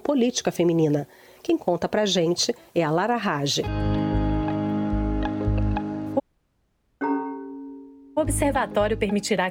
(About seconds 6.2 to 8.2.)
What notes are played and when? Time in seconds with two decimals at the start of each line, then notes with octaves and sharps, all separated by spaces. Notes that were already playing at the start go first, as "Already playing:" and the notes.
7.01 C#4 G4 A4 A#5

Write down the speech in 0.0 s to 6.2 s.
política feminina. Quem conta pra gente é a Lara Rage. O